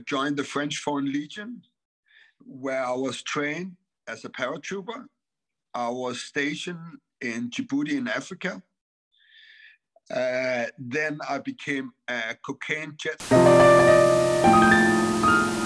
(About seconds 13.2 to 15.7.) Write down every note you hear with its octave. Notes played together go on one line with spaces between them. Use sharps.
C3 F3 D#5
D5
D5
D5
D#5
A2 F3 G5
D#6
G6
A6
D#6
F6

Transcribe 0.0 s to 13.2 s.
joined the French Foreign Legion, where I was trained as a paratrooper. I was stationed in Djibouti in Africa. Uh, then I became a cocaine jet